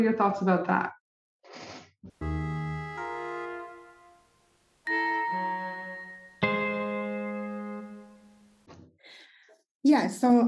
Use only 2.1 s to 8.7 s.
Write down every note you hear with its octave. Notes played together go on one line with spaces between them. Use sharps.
D#2 G#4 E5
F4 A#4
E4 A4 A#5 A#6
F#3
G#3 C5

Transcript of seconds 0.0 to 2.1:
your thoughts about that?